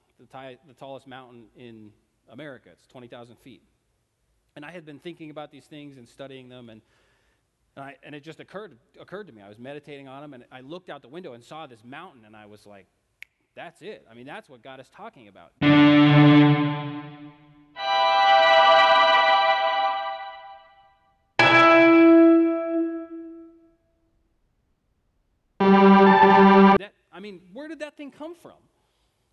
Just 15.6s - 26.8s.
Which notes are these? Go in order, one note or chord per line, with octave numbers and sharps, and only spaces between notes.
D3 D4
E5 G5 B5 D6 F#6 B6
E4 E5
G3
A5
G3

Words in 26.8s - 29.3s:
That, I mean, where did that thing come from?